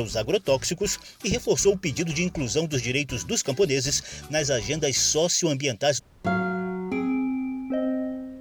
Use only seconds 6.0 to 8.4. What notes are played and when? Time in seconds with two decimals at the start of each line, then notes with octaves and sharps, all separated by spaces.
6.24 F#3 F5
6.92 C4 G#4 D7
7.70 C4 C5 D#5